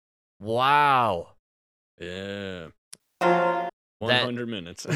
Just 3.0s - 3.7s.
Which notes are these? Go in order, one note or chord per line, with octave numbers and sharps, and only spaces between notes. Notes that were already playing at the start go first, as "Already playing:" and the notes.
C#3 F3 F#3 A#3 F4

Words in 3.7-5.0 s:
That- 100 minutes.